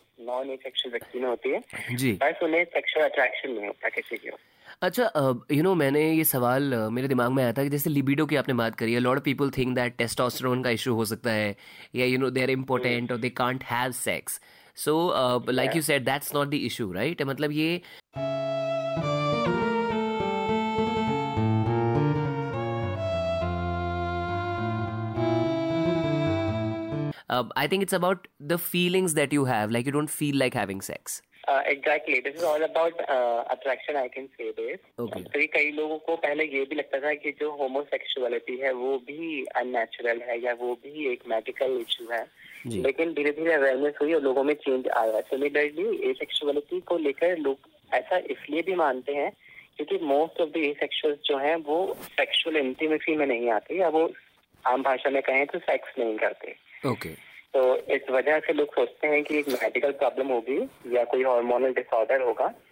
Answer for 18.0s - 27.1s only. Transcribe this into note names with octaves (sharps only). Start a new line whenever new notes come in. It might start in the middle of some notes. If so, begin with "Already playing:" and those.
C#3 E5
E3
D3 D5
A#3
F3 A#4
G3
A3
A3 A4
G3
A3
A3
A#3
A3
C#3
A2
A#2 A#4
D3
D3
C#3
A#2 C#5
G2
E5
F2
F2 F4
G2
A2
G2
A2
A#2 E4
C#3
D3
E3
F3
E3
D3
G2
A2
D3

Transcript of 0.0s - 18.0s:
नॉन सेक्सुअल व्यक्ति में होती है। जी। बस उन्हें सेक्सुअल अट्रैक्शन नहीं होता किसी की अच्छा यू नो मैंने ये सवाल मेरे दिमाग में आया था कि जैसे लिबिडो की आपने बात करी है lot of people think that testosterone का इशू हो सकता है या you know they are impotent और they can't have sex so like you said that's not the issue right मतलब ये